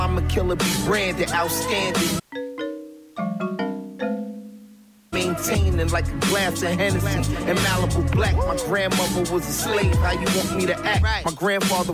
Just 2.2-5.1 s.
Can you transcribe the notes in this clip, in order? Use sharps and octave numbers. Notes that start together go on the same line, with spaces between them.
C#4 B4
D#4 A#4 C#5
E3 F#3 G#3 F5 D6
F#3 G3 F#4 C#6
G3 C4 D4 A#4 F5
G#3 A3 C4 B4 C5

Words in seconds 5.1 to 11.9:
maintaining like a glass of Hennessy and Malibu Black. My grandmother was a slave. How you want me to act? Right. My grandfather